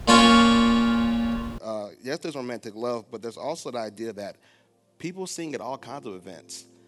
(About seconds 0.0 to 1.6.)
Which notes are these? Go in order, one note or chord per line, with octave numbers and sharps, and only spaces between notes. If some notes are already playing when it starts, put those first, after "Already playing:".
A#2 A#3 C#4 F4 A5 C#6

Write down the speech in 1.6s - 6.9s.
Uh, yes, there's romantic love, but there's also the idea that people sing at all kinds of events.